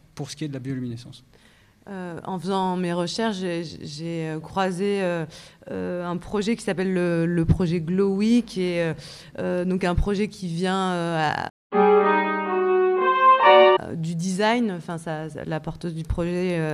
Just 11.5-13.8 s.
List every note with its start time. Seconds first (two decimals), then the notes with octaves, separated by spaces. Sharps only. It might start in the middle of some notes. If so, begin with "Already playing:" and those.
11.72 G3 G#4
12.03 D#4
12.46 F#4
12.99 C5
13.41 F#4 D5 A#5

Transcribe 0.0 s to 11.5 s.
pour ce qui est de la bioluminescence. Euh, en faisant mes recherches, j'ai- euh, croisé euh, un projet qui s'appelle le, projet Glowy, qui est donc un projet qui vient